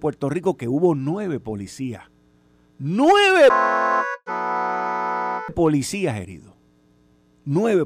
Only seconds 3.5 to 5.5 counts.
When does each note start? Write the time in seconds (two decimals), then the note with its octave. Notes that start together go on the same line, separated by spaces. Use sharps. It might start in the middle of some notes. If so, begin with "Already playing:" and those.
Already playing: A3 C4 F4 B4 C#5
4.27 F#3 B3 E4 A4 B4